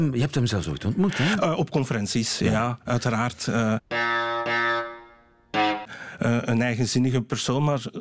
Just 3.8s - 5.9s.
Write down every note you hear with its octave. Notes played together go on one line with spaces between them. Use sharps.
A#2
A#2
G#2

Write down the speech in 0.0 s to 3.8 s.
hem, je hebt hem zelfs ooit ontmoet, hè? op conferenties, ja. ja uiteraard.